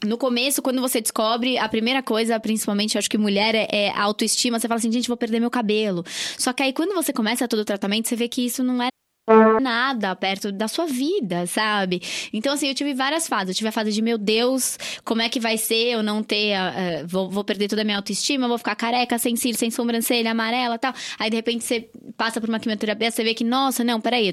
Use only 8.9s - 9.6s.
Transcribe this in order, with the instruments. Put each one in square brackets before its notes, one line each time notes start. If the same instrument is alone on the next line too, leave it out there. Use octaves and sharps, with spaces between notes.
[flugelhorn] A3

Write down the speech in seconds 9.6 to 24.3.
nada perto da sua vida, sabe? Então, assim, eu tive várias fases. Eu tive a fase de, meu Deus, como é que vai ser eu não ter. Uh, vou, vou, perder toda a minha autoestima, vou ficar careca, sem cílio, sem sobrancelha, amarela tal. Aí, de repente, você passa por uma quimioterapia, você vê que, nossa, não, peraí, eu